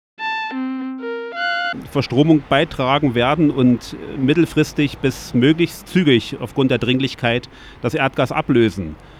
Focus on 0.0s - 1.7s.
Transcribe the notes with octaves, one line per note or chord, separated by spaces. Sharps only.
A5
C4
A#4
F5 F#6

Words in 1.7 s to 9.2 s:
Verstromung beitragen werden und mittelfristig bis möglichst zügig aufgrund der Dringlichkeit das Erdgas ablösen.